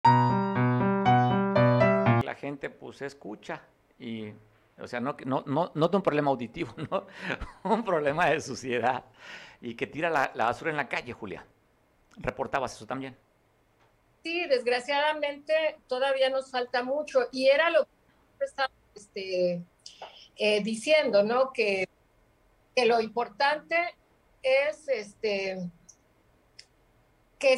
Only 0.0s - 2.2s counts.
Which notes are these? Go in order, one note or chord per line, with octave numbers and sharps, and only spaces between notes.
B2 A#5
G3
B2
G3
B2 F#5
G3
B2 D5
G3 E5
A#2